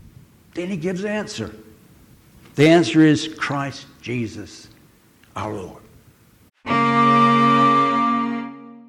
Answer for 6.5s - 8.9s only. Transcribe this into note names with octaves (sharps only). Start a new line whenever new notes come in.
C#3 A#3 D6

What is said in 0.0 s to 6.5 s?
Then he gives the answer. The answer is Christ Jesus, our Lord.